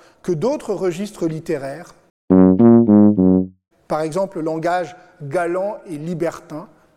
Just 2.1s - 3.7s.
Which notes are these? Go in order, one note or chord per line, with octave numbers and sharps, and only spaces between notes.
F#2
A#2
G#2
F#2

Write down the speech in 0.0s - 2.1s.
que d'autres registres littéraires,